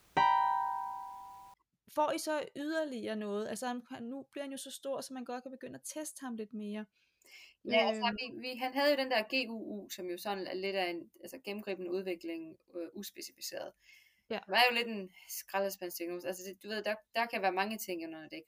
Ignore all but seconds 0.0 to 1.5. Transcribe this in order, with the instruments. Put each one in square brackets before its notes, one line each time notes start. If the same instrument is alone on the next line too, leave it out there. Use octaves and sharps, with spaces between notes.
[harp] G5 A#5 B5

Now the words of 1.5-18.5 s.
Får I så yderligere noget? Altså han, nu bliver han jo så stor, så man godt kan begynde at teste ham lidt mere. Ja, altså, vi, vi, han havde jo den der GUU, som jo sådan er lidt af en altså, gennemgribende udvikling, øh, uspecificeret. Ja. Det var jo lidt en skraldespandsdiagnose. Altså, du ved, der, der kan være mange ting under det.